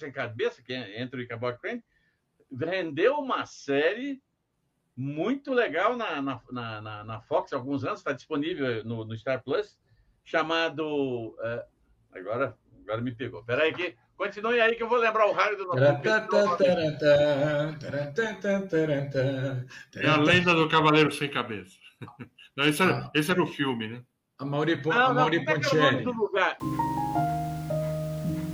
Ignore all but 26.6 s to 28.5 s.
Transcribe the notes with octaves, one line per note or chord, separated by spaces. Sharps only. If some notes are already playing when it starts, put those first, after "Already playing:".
C2 C3 D#3 C6
A#5
G#5
D#2 D#3 F5
D#2 D#3 D#5
F2 D#3